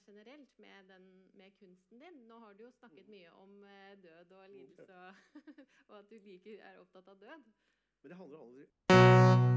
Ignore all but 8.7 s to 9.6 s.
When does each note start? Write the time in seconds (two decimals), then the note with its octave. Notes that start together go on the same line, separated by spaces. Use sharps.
8.90 B2 F#3